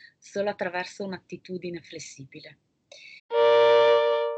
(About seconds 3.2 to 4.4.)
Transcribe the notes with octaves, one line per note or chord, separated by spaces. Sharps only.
A#4 D5